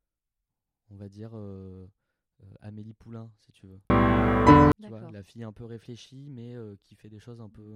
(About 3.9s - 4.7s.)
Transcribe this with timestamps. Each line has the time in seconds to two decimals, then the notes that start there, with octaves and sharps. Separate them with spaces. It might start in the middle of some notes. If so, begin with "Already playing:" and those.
Already playing: B1 A2 G3 B3
4.46 E1 D3 B5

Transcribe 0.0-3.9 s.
On va dire Amélie Poulain, si tu veux.